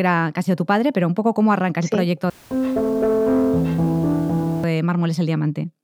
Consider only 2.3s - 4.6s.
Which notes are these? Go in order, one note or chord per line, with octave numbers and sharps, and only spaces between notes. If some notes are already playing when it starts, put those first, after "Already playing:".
C4
A3
A3
C4
E2
E3
D4
E3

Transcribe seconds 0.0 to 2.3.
que era casi tu padre, pero un poco cómo arranca el proyecto